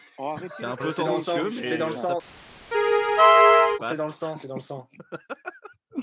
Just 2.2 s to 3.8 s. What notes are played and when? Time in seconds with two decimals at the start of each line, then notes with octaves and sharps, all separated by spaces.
2.71 G#4 A#4
3.18 E5 C6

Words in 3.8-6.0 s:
C'est dans le sang. C'est dans le sang.